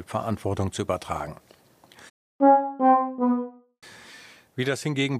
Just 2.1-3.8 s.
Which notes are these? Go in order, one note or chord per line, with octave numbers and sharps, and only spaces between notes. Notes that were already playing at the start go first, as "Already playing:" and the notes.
C#4
C4
B3